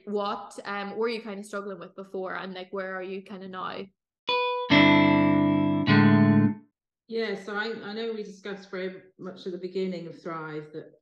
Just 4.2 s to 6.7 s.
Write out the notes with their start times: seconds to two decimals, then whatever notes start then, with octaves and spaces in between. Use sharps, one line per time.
4.29 B4
4.70 G2 D3 C4 D4 E4
5.87 A2 D3 G#3 A3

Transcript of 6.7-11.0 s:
yeah, so I, I know we discussed very much at the beginning of Thrive that